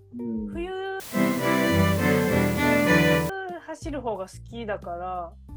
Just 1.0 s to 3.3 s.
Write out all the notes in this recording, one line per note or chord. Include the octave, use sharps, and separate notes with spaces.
C3 E3 G3 B3 C5 E5
C3 G3 C4 E4 B4 D5
F#2 E3 G3
D3 F#3 B3 A4 C5
E2 B2 G3 D4
B2 A3 D4
E2 D3 F#3 B4 D5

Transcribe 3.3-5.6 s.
走る方が好きだから、